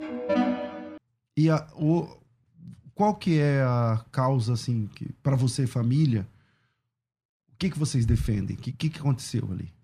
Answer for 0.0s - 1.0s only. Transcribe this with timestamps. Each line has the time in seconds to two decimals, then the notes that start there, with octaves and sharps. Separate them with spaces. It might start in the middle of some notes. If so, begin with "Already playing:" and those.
Already playing: D#4
0.08 B3
0.29 G3 D#4
0.35 B3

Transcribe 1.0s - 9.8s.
E a, o, qual que é a causa, assim, que, para você, família, o que, que vocês defendem? O que, que, que aconteceu ali?